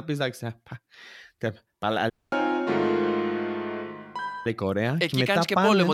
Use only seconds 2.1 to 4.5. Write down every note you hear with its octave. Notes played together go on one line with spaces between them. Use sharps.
C4 D#4 F4 C#5 G#5 F6
G#2 D#3 A3 F4 F#4
B5 G6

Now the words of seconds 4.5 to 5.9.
η Κορέα. Εκεί και κάνεις και πάνε... πόλεμο.